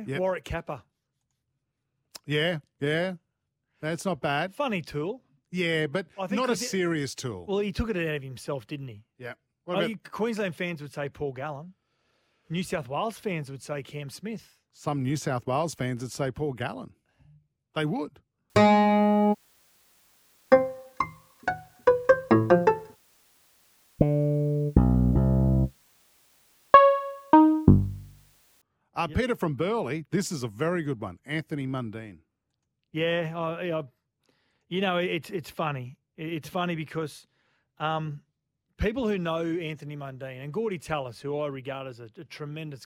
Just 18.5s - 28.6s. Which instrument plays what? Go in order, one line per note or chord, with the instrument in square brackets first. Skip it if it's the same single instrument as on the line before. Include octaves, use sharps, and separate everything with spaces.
[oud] G#3
[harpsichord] C4
C6
F#5
B4
C5
A2
F3
A4
[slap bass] D3
B1
C2
[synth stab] C#5
D#4
G1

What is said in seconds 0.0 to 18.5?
Yep. Warwick Capper. Yeah, yeah. That's not bad. Funny tool. Yeah, but I think not a serious tool. Well, he took it out of himself, didn't he? yeah. About Queensland fans would say Paul Gallen. New South Wales fans would say Cam Smith. some New South Wales fans would say Paul Gallen? They would.